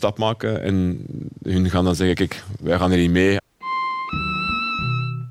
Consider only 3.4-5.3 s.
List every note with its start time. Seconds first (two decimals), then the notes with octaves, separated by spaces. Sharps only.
3.63 C6
4.13 D#2 F#3 E6
4.49 A#3
4.78 B2 D#3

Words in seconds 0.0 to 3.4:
stap maken. En hun gaan dan zeggen, kijk, wij gaan er niet mee.